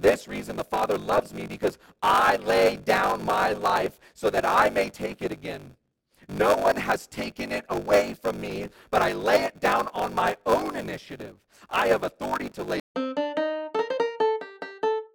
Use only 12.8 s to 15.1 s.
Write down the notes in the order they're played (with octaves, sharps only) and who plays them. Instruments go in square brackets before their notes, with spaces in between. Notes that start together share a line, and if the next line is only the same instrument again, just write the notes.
[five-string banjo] C4
D4
D#4
A4
A#4
C5
A#4
A4
G4
G4
A4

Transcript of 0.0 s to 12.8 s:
this reason the Father loves me because I lay down my life so that I may take it again. No one has taken it away from me, but I lay it down on my own initiative. I have authority to lay